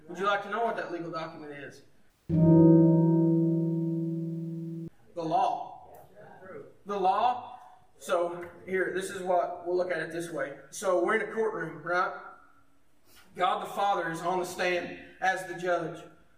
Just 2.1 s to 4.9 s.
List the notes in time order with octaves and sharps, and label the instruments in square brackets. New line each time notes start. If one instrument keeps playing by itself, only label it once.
[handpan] E3 F#3 D#4